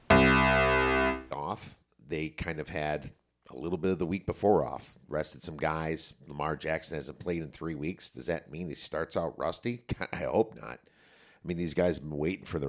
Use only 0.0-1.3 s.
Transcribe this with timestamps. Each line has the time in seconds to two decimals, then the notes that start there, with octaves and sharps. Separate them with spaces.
0.10 C2